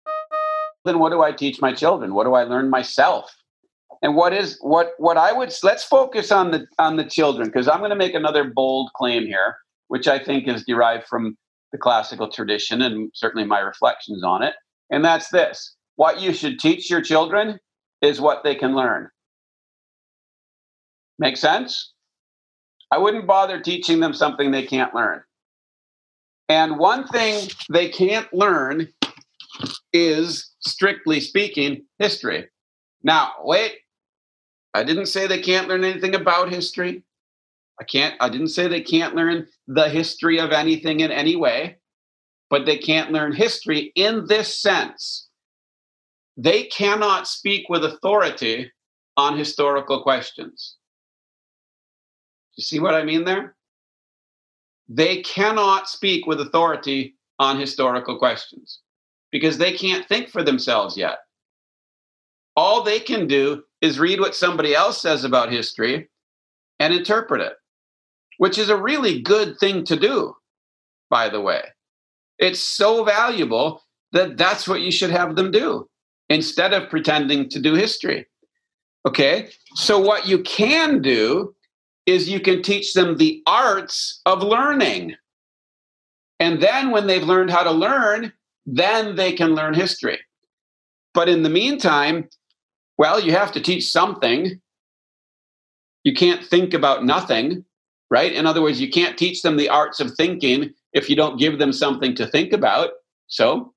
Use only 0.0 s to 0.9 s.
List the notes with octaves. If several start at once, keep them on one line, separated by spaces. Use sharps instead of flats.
D#5
D#5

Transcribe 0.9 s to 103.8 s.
then what do I teach my children? What do I learn myself? And what is what what I would let's focus on the on the children because I'm going to make another bold claim here, which I think is derived from the classical tradition and certainly my reflections on it. And that's this: what you should teach your children is what they can learn. Make sense? I wouldn't bother teaching them something they can't learn. And one thing they can't learn is, strictly speaking, history. Now, wait, I didn't say they can't learn anything about history. I can't I didn't say they can't learn the history of anything in any way, but they can't learn history in this sense. They cannot speak with authority on historical questions. You see what I mean there? They cannot speak with authority on historical questions because they can't think for themselves yet. All they can do is read what somebody else says about history and interpret it, which is a really good thing to do, by the way. It's so valuable that that's what you should have them do instead of pretending to do history. Okay, so what you can do is you can teach them the arts of learning. And then when they've learned how to learn, then they can learn history. But in the meantime, well, you have to teach something. You can't think about nothing, right? In other words, you can't teach them the arts of thinking if you don't give them something to think about. So